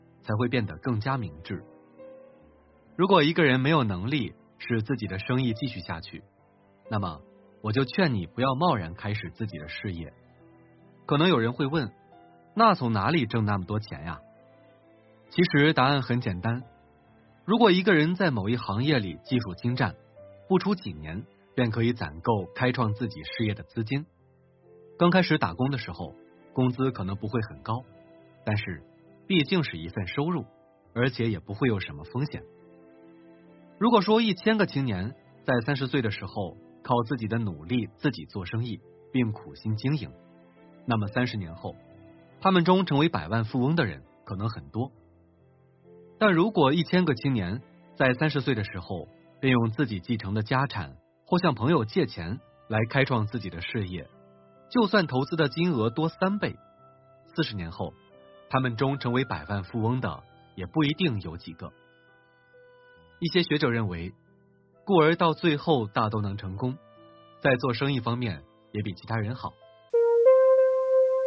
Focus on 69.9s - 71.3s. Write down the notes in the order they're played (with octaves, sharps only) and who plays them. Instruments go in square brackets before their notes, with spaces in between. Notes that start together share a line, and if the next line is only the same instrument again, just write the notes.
[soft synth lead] A#4
C5
C5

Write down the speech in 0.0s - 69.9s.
才会变得更加明智。如果一个人没有能力使自己的生意继续下去，那么。我就劝你不要贸然开始自己的事业。可能有人会问，那从哪里挣那么多钱呀？其实答案很简单，如果一个人在某一行业里技术精湛，不出几年便可以攒够开创自己事业的资金。刚开始打工的时候，工资可能不会很高，但是毕竟是一份收入，而且也不会有什么风险。如果说一千个青年在三十岁的时候，靠自己的努力自己做生意，并苦心经营，那么三十年后，他们中成为百万富翁的人可能很多。但如果一千个青年在三十岁的时候便用自己继承的家产或向朋友借钱来开创自己的事业，就算投资的金额多三倍，四十年后，他们中成为百万富翁的也不一定有几个。一些学者认为。故而到最后大都能成功，在做生意方面也比其他人好，